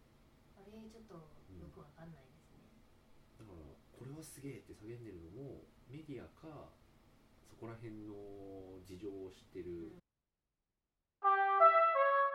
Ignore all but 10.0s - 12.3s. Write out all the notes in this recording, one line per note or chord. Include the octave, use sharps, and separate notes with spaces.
G4
E5
C#5